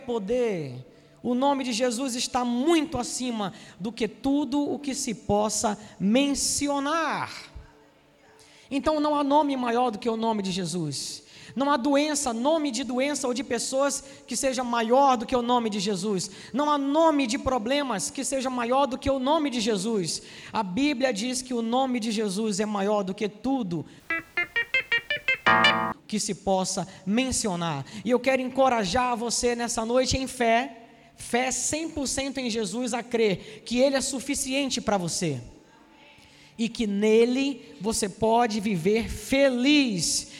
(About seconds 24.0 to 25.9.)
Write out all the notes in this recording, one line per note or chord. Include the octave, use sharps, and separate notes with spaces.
E4
F4
A#4
C5
A#4
D5
C5
A2 F3 A#3 D5
D5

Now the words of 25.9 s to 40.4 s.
que se possa mencionar. E eu quero encorajar você nessa noite em fé Fé 100% em Jesus a crer que Ele é suficiente para você. E que nele você pode viver feliz